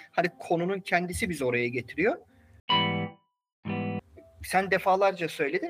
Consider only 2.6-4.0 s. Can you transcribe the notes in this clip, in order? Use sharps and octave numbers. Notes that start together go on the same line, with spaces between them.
G#2 E3 G3 B3 B5
G#2 E3 G3 B3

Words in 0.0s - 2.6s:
Hani konunun kendisi bizi oraya getiriyor.